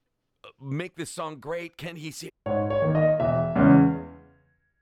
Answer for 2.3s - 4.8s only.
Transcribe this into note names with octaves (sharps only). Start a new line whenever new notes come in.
G#2 C#5
C#5
D#3 A#3
D#5
E1 E5
E2 C#3 G#3 C#4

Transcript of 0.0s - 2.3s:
uh, make this song great. Can he see?